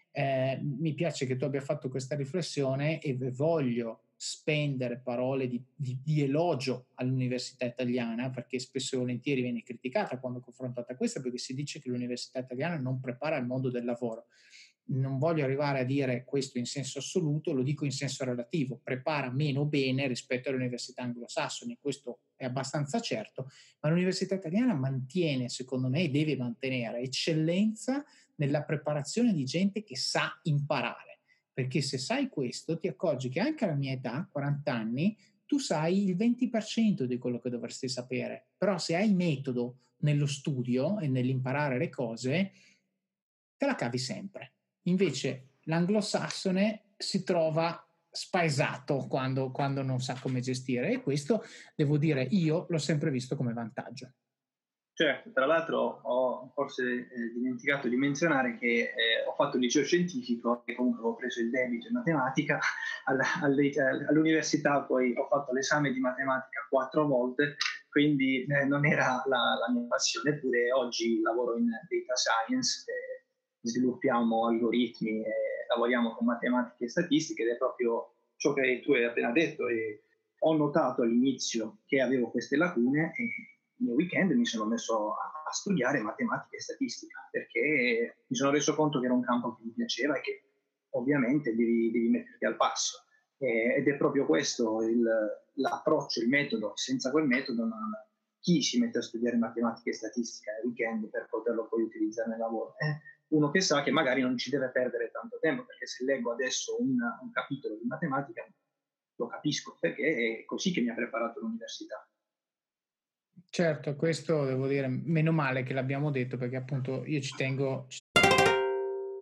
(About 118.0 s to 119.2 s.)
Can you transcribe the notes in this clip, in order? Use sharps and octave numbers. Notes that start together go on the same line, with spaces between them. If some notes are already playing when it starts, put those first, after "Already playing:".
F5
G4
C5
G4
A#4